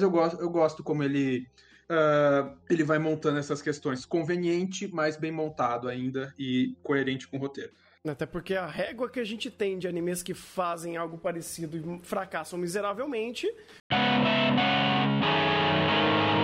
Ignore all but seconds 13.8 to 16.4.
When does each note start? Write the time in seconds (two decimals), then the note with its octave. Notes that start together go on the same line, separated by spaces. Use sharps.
13.92 C#3 G#3 B3 F#5
14.25 E5
14.57 C#3 G#3 C#4 F#5
15.23 F#2 D#3 A3 C#4 G#4
15.88 G#2 D#3 A3 C#4 G#4
16.20 G#4